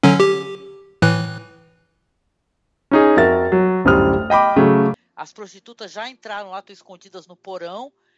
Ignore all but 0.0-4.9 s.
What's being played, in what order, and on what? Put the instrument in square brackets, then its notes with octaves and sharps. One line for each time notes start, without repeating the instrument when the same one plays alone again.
[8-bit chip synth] D3 F#3 C#4
G4
A2 E3 F#6
[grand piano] C#4 D#4 G#4
F2 F#4 A#4 E5 A6
F#3
D1 F#2 G3 C5 D#6 F6
D#5 G5 B5 D6
C#3 F#3 A3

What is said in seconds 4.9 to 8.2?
As prostitutas já entraram lá, estão escondidas no porão,